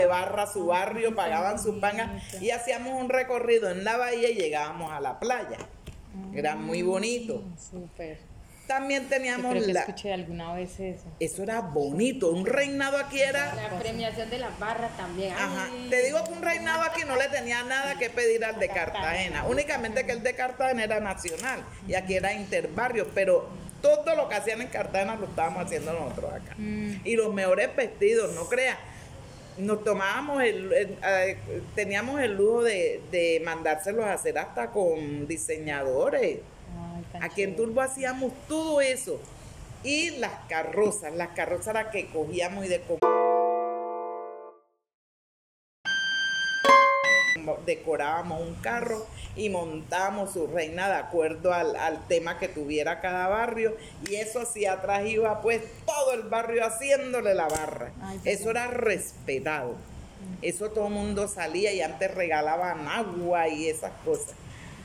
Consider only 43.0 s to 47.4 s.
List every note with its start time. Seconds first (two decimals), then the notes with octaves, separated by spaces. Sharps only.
43.02 A3 F4 B4 D5
45.86 G6
46.65 C#5 C6
47.04 B6